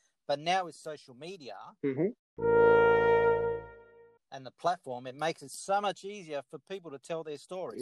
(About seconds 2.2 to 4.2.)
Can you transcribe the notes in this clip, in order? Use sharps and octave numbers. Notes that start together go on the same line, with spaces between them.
A1 A#4